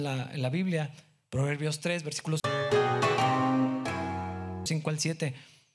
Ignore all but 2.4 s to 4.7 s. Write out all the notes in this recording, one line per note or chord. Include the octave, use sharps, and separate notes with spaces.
C#3 D5
B2 F#3 G#4 D#5 G5
D3 E3 G#4 D5 E5 C#6
C3 C4 D#4 G4
F#2 E4 G#5